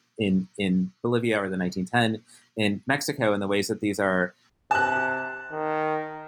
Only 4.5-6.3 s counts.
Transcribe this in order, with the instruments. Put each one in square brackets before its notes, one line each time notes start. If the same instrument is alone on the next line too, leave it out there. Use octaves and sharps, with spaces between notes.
[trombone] C3 [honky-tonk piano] A5 F#6
[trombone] D#3